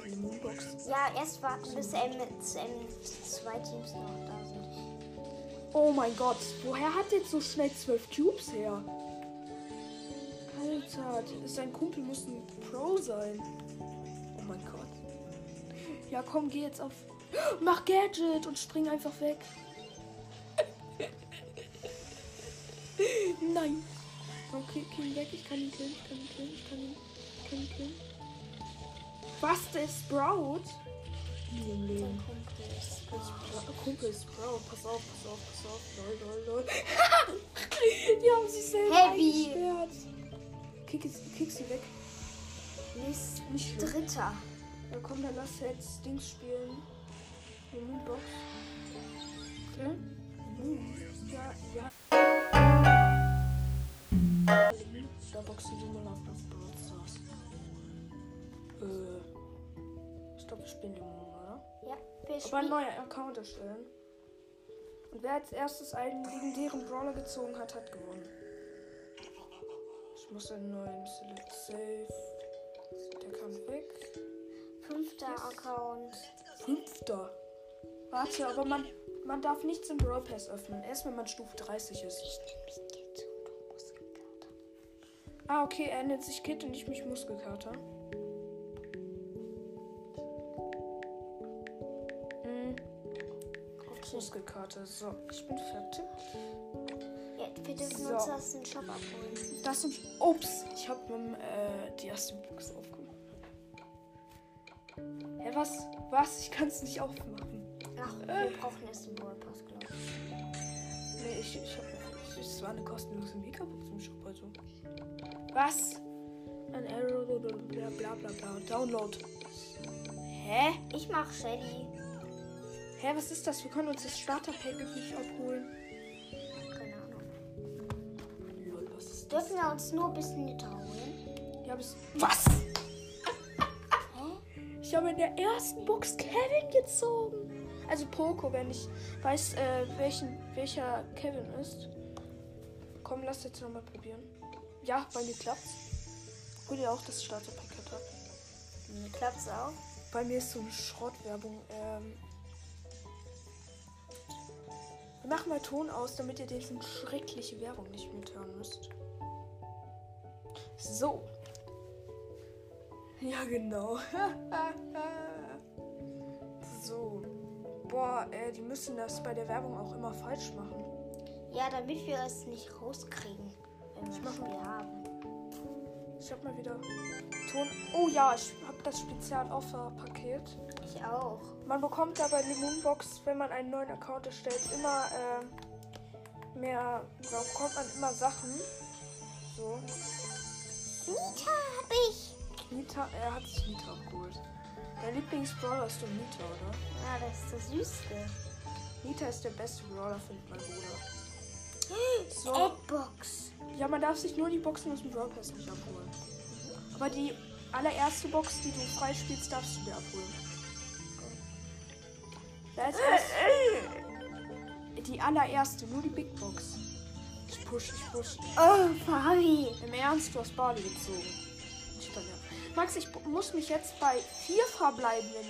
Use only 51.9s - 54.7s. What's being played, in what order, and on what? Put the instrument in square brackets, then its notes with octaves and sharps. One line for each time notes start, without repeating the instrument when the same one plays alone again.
[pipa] D#4 F#4 C#5
[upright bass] C2 [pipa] C#4 D4 G#4
[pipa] C#4 G4 F#5
[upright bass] F3
[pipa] G#3 D#5 F5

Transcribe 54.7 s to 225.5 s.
Lemon. Da boxen wir mal auf das Brawl Stars. Äh. Ich glaube, wir spielen Moon, oder? Ja, wir Aber ein spielen. neuer Account erstellen. Und wer als erstes einen legendären Brawler gezogen hat, hat gewonnen. Ich muss einen neuen Select Save. Der kann weg. Fünfter Account. Fünfter. Warte, aber man, man darf nichts im Brawl Pass öffnen. Erst wenn man Stufe 30 ist. Ah, okay, er nennt sich Kid und ich mich Muskelkater. Muskelkater. So, ich bin fertig. Ja, wir dürfen So. uns das den Shop abholen. Das und. Ups, ich hab mit äh, die erste Box aufgemacht. Hä, was? Was? Ich kann es nicht aufmachen. Ach, wir brauchen erst den Brawl Pass, glaube ich. Nee, ich, ich hab noch. Es war eine kostenlose Megabox im Shop, also. Was? Ein Arrow, bla bla bla bla. bla. Download. Hä? Ich mach Shelly. Hä, was ist das? Wir können uns das Starter-Pack nicht abholen. Keine Ahnung. Lol, was ist das? Dürfen wir uns nur bis Nita holen? Ja, bis. Was? Ich habe in der ersten Box Kevin gezogen. Also Poco, wenn ich weiß, äh, welchen, welcher Kevin ist. Komm, lass jetzt nochmal probieren. Ja, bei mir klappt's. Hol dir auch das Starterpaket ab. Mir klappt's auch. Bei mir ist so eine Schrottwerbung. Ähm machen mal Ton aus, damit ihr diese schreckliche Werbung nicht mithören müsst. So. Ja, genau. so. Boah, äh, die müssen das bei der Werbung auch immer falsch machen. Ja, damit wir es nicht rauskriegen, wenn wir Ich mach Spiel haben. Ich hab mal wieder Ton. Oh ja, ich hab das Spezial-Offer-Paket. Ich auch. Man bekommt da bei Moonbox, wenn man einen neuen Account erstellt, immer ähm, mehr. Da bekommt man immer Sachen. So. Nita hab ich. Nita, er hat sich Nita geholt. Dein Lieblingsbrawler ist doch Nita, oder? Ja, das ist das Süßeste. Nita ist der beste Brawler, findet mein Bruder. So. Adbox. Ja, man darf sich nur die Boxen aus dem Brawl Pass nicht abholen. Aber die allererste Box, die du freispielst, darfst du dir abholen. Da ist die allererste, nur die Big Box. Ich push, ich push. Oh, Fabi. Im Ernst, du hast Barley gezogen. Ich kann ja. Max, ich muss mich jetzt bei vier verbleibenden